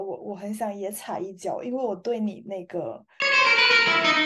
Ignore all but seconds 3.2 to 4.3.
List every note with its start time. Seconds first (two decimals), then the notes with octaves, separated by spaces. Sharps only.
3.22 C#5
3.34 C5
3.46 A#4
3.59 B4
3.71 A#4
3.88 E4
4.04 D#4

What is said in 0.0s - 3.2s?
我我很想也踩一脚，因为我对你那个